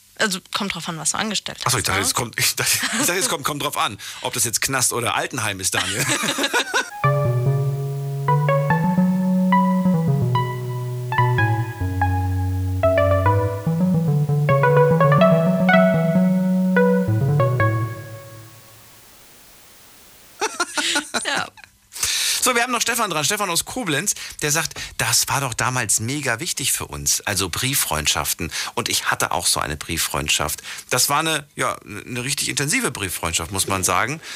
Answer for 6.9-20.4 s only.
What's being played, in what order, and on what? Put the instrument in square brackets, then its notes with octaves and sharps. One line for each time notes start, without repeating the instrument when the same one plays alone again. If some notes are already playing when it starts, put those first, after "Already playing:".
Already playing: [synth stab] G#5
[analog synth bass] C#3 [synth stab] D5
[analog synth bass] B2
C#3
[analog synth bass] D3 [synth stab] B4
[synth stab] C#5
[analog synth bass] E3 [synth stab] A5
[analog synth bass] F#3
F#3
[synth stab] B5
[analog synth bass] F#3
E3
C#3
B2
[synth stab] B5
A5
[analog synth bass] B2 [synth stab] B5
[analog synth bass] A2 [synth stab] G#5
[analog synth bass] F#2
[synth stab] G#5
[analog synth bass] F#2 [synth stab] E5
[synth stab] D5
D5
[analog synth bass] G#2 [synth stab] B4
[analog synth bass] E3
F#3
E3
D3
D3
[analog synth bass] C#3 [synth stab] C#5
[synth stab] B4
[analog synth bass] D3
[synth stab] B4
[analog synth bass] E3
[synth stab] C#5
[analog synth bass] D3
[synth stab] D5
[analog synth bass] F#3 [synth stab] E5
[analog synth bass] E3
F#3
F#3
[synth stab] F#5
[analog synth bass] F#3 [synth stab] E5
[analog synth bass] E3
F#3
[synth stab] B4
[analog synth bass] A2
C#3
D3
[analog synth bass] B2 [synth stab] C#5
[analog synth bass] A2 [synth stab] C#5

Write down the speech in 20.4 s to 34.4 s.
Ja. So, wir haben noch Stefan dran. Stefan aus Koblenz, der sagt, das war doch damals mega wichtig für uns. Also Brieffreundschaften. Und ich hatte auch so eine Brieffreundschaft. Das war eine, ja, eine richtig intensive Brieffreundschaft, muss man sagen,